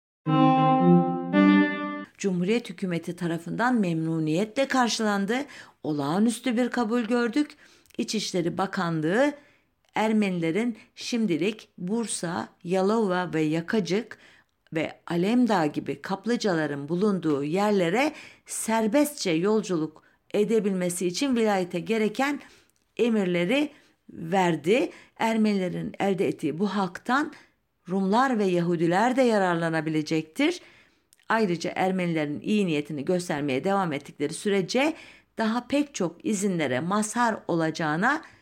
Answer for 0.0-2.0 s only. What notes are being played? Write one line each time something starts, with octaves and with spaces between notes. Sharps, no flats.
D#3 C4
F3
G3 D4